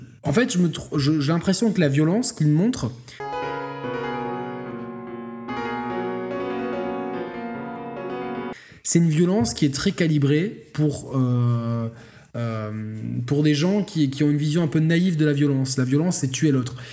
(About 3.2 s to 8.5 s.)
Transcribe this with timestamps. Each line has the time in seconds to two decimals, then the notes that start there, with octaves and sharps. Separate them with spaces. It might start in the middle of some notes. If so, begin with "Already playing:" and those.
Already playing: C#3 G#4
3.33 B4
3.42 C#3 A#4
3.84 B2 B4
3.94 A#4
4.03 G#4
4.14 A#4
4.25 F#3
4.66 A#2
5.07 A#2
5.48 B2 G#4
5.57 A#4
5.65 G#4
5.90 F#3
6.31 F#3 C#4
6.40 B3
6.50 A#3
6.59 B3
6.73 F#3 C#4
7.13 F3 B3
7.34 A#3
7.55 C#3 B3
7.76 A#3
7.96 F#3 C#4
8.10 B3
8.22 A#3
8.35 C#3 B3